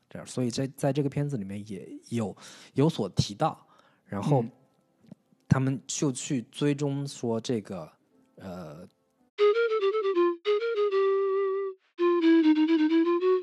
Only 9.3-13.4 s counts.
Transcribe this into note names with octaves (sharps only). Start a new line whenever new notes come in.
G#4
A#4
A4
G4
A4
G4
F4
G#4
A#4
G#4
G4
F4
E4
D#4
D#4
E4
D#4
E4
F4
F#4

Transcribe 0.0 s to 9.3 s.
这样，所以在在这个片子里面也有有所提到，然后。他们就去追踪说这个呃